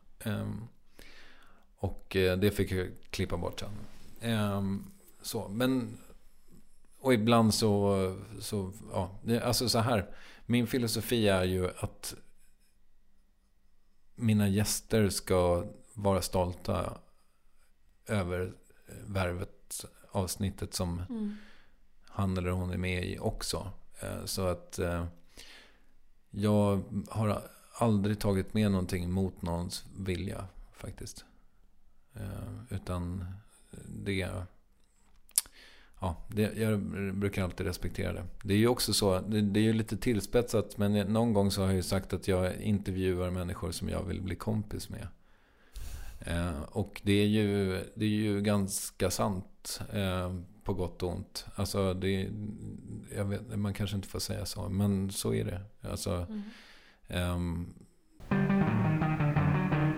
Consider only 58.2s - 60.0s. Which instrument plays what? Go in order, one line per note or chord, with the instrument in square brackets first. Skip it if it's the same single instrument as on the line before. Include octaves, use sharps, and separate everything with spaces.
[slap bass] D3 G3
G3
D#3
A2 F#3
D#3
D#3
D3
F#2 D3
F#3
D3 D#3